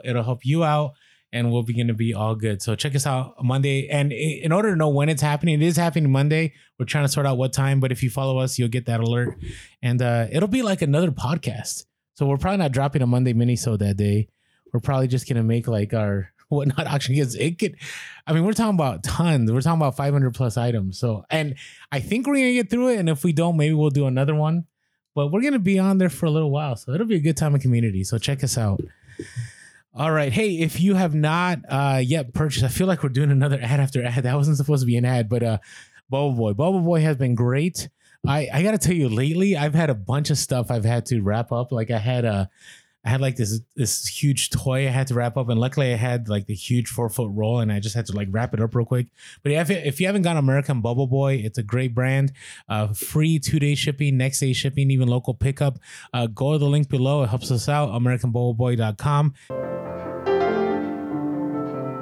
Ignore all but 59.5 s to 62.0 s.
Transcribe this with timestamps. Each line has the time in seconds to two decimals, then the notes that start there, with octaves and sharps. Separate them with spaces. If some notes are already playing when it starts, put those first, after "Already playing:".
Already playing: F2 C3 A3 C5 D5
59.63 F3
59.85 F2
60.06 F2
60.26 F3 G4
60.40 F4
60.48 A3
60.55 G4
60.69 G2
60.90 G2
61.11 D3
61.33 F3
61.53 C3 A4
61.74 C3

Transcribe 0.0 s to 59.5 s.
It'll help you out. And we'll begin to be all good. So check us out Monday. And in order to know when it's happening, it is happening Monday. We're trying to sort out what time, but if you follow us, you'll get that alert. And uh, it'll be like another podcast. So we're probably not dropping a Monday mini so that day. We're probably just gonna make like our whatnot auction because it could. I mean, we're talking about tons. We're talking about 500 plus items. So, and I think we're gonna get through it. And if we don't, maybe we'll do another one. But we're gonna be on there for a little while, so it'll be a good time of community. So check us out. All right. Hey, if you have not uh, yet purchased, I feel like we're doing another ad after ad. That wasn't supposed to be an ad, but uh, Bubble Boy, Bubble Boy has been great. I I gotta tell you, lately I've had a bunch of stuff I've had to wrap up. Like I had a, I had like this this huge toy I had to wrap up, and luckily I had like the huge four foot roll, and I just had to like wrap it up real quick. But if if you haven't gone American Bubble Boy, it's a great brand. Uh, free two day shipping, next day shipping, even local pickup. Uh, go to the link below; it helps us out. AmericanBubbleBoy.com,